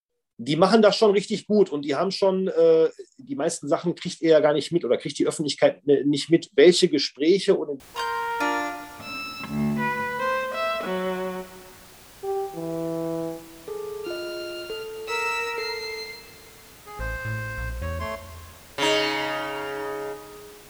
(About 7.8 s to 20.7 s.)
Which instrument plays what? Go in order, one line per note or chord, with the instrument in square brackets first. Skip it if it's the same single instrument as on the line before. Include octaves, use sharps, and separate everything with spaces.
[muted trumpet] A#4 [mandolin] A#5 C6 G6
[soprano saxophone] D4 [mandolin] F4
[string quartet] E6
D2
B4
C5
E5
F#3
[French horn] G4
E3
[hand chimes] G#4 A4
[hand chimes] F4 D#5 [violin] F6
[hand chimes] A4
[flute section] A#4 [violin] E6 B6
[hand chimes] A4 [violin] C7
[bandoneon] G#4
[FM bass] A1 [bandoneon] C5
[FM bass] A2
A#1
[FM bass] E2 [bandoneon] C#5
[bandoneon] A3 C#5 C6
[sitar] C#3 D#4